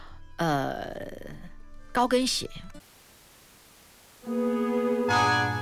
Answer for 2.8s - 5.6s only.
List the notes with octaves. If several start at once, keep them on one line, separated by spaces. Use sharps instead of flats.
A#3 B3 G#4
G2 A#2 D4 F#5 G#5 A#5 B5 D#6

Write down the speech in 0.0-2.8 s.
呃。高跟鞋，